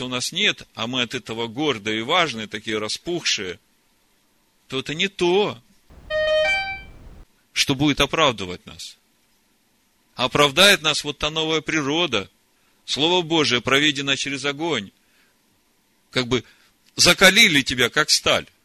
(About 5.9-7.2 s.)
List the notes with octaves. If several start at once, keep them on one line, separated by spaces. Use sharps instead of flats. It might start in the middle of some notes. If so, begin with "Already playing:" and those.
D#5
D#5
G5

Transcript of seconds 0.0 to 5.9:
у нас нет, а мы от этого гордые и важные, такие распухшие, то это не то,